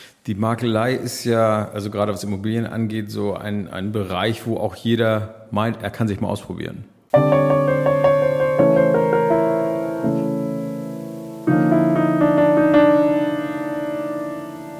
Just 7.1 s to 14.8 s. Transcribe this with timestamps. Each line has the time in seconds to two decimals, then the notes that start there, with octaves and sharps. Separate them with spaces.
7.13 D3 G3 C4 D5
7.32 C#5
7.50 C#5
7.67 C5
7.86 C#5
8.04 C#5
8.22 C5
8.40 C5
8.58 C#3 E3 A3 C#4 C#5
8.76 C5
8.94 A#4
9.13 A#4
9.30 E4
10.02 C#3 E3 A3 C#4
11.47 D3 F3 A#3 C#4 D#4
11.71 E4
11.96 D#4
12.21 D4
12.38 D4
12.57 D#4
12.74 D4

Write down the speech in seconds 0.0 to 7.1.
Die Makelei ist ja, also gerade was Immobilien angeht, so ein, ein Bereich, wo auch jeder meint, er kann sich mal ausprobieren.